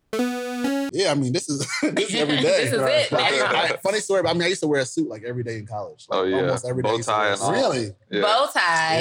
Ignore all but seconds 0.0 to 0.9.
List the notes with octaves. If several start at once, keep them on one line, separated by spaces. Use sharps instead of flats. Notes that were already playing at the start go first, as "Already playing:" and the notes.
A3
B3
C#4